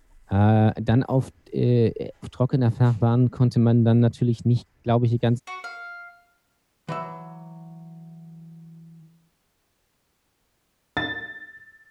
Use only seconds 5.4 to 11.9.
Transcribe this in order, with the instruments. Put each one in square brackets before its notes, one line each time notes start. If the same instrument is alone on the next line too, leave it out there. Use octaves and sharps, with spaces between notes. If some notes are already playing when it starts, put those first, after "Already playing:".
[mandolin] F#4
F5
[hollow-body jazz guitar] E3 F#3 E5
[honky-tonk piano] A6